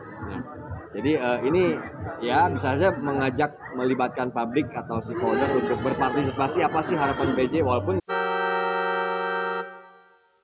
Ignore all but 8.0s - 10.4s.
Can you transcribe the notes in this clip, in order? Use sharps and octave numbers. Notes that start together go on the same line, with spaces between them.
F#3 G4 A#4 E6 G6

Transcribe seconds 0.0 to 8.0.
Nah, jadi eh, ini ya bisa saja mengajak melibatkan publik atau stakeholder untuk berpartisipasi apa sih harapan PJ walaupun